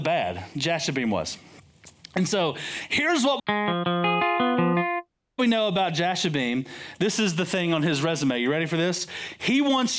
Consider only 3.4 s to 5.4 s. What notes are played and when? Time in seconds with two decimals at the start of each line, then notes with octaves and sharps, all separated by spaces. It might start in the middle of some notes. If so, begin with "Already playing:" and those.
3.49 G#3
3.68 F3
3.86 F3
4.04 G#4
4.21 F4
4.40 B3
4.58 F3
4.77 F4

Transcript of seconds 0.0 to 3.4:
bad. Jashobeam was. And so here's what